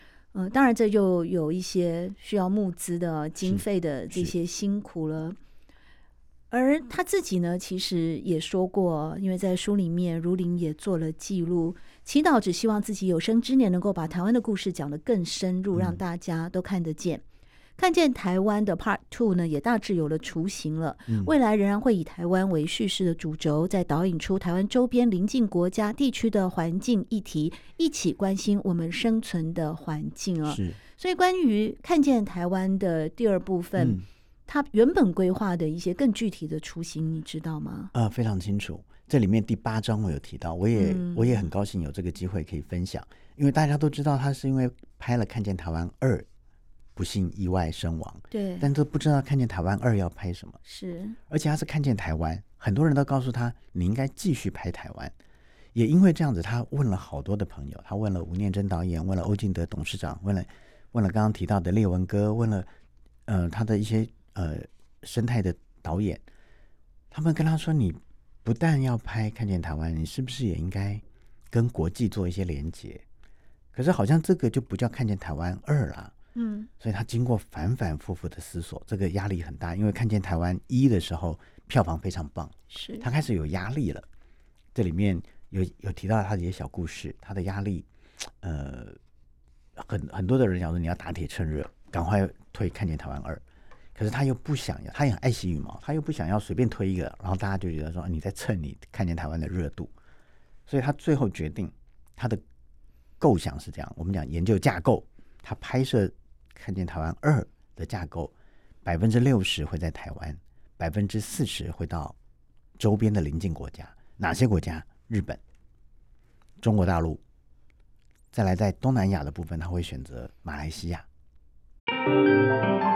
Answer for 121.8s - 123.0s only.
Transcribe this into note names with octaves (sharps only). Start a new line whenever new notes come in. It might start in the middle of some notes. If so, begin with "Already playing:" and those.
C4 A#4
C3 D4 G4
A2 G4 G6
E5 A#5
G3
G#4 A5 C6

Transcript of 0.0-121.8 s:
嗯，当然，这就有一些需要募资的经费的这些辛苦了。而他自己呢，其实也说过，因为在书里面，如林也做了记录，祈祷只希望自己有生之年能够把台湾的故事讲得更深入，让大家都看得见。看见台湾的 Part Two 呢，也大致有了雏形了。未来仍然会以台湾为叙事的主轴，再导引出台湾周边邻近国家地区的环境议题，一起关心我们生存的环境啊。是。所以，关于看见台湾的第二部分，它原本规划的一些更具体的雏形，你知道吗？啊，非常清楚。这里面第八章我有提到，我也我也很高兴有这个机会可以分享，因为大家都知道，他是因为拍了《看见台湾二》。不幸意外身亡，对，但都不知道看见台湾二要拍什么，是，而且他是看见台湾，很多人都告诉他，你应该继续拍台湾。也因为这样子，他问了好多的朋友，他问了吴念真导演，问了欧进德董事长，问了问了刚刚提到的列文哥，问了呃他的一些呃生态的导演，他们跟他说，你不但要拍看见台湾，你是不是也应该跟国际做一些连接？可是好像这个就不叫看见台湾二了。嗯，所以他经过反反复复的思索，这个压力很大，因为看见台湾一的时候票房非常棒，是他开始有压力了。这里面有有提到他的一些小故事，他的压力，呃，很很多的人讲说你要打铁趁热，赶快推看见台湾二，可是他又不想要，他也很爱惜羽毛，他又不想要随便推一个，然后大家就觉得说你在蹭你看见台湾的热度，所以他最后决定他的构想是这样，我们讲研究架构，他拍摄。看见台湾二的架构，百分之六十会在台湾，百分之四十会到周边的邻近国家。哪些国家？日本、中国大陆、再来在东南亚的部分，他会选择马来西亚，